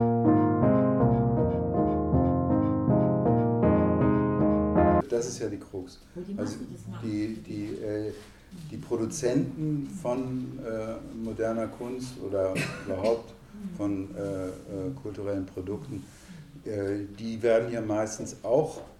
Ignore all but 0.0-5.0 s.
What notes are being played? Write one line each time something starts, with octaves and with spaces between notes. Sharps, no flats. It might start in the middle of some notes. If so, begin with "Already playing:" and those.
Already playing: A#2 A#3
G#2 D#3 A#3 F4
C3 G#3 C4
C2 A#2 A#3
F2 D#3 A#3 D#4
D#2 D#3 G#3 F4
F2 C3 D#3 C4 F4
G#2 D#3 C4 D#4
C3 F3 G#3 D#4
A#2 A#3 D#4
F2 D#3 G#3
C3 G#3 D#4
D#2 D#3 G#3
F2 D#3 G#3 C4 F4